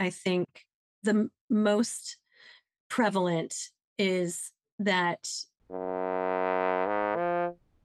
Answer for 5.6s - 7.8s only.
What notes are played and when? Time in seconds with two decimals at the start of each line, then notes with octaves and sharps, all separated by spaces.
5.71 F#2
6.87 G#2
7.16 F3